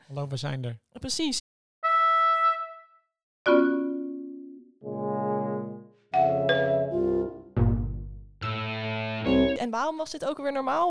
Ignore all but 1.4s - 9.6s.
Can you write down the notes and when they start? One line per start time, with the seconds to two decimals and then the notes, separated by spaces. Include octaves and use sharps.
1.84 E5
3.46 B3 C#4 F4 F#4 D5
4.83 A#2 C#3 G#3
6.14 F2 C#3 E5 F#5
6.49 B4
6.91 C2 G2 F4
7.56 G1 A#2
8.42 A2 E6
9.25 C2 C4 C#5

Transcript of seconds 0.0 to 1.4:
Hallo, we zijn er. Precies.